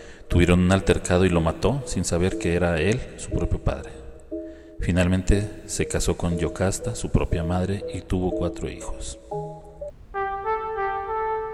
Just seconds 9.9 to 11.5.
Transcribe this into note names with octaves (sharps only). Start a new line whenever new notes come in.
G4
A4
G4
A4